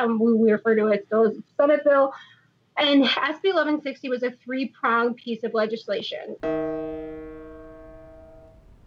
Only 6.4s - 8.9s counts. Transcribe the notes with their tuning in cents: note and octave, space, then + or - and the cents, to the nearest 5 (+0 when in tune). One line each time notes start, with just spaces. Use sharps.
D#3 +10 E5 -35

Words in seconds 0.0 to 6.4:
Um, we, we, refer to it as Senate bill. And SB 1160 was a three pronged piece of legislation.